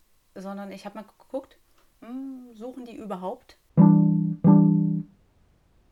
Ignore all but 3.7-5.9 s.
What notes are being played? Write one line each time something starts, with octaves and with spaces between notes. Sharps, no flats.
E3 G3 D4
E3 G3 D4